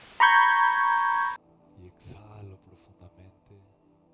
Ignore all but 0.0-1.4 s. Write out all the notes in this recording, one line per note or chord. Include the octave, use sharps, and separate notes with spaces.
A#5 B5 C#6 G6 G#6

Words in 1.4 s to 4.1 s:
y exhalo profundamente